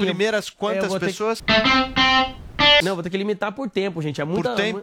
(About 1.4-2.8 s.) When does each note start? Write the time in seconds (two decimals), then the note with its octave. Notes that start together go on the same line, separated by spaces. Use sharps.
1.49 A3
1.65 C4
1.97 C4
2.60 D4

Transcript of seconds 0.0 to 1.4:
eu- primeiras é, eu quantas vou ter que- pessoas?